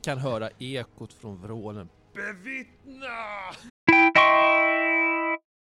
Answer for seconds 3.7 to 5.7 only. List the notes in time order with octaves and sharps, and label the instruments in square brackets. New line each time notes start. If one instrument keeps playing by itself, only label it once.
[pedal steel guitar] E4 G5
E4 D#5 G5 C6 C#6